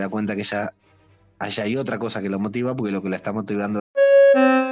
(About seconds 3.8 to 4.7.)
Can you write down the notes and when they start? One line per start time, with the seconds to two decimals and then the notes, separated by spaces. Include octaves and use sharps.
3.97 C#5
4.35 C4